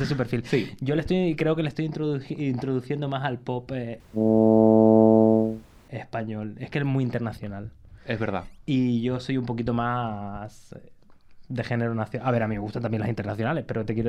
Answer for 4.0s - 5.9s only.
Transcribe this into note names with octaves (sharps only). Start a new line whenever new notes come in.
A2